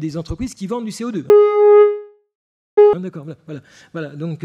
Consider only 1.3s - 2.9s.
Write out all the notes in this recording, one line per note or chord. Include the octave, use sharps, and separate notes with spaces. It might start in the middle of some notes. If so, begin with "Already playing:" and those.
Already playing: G#4
G#4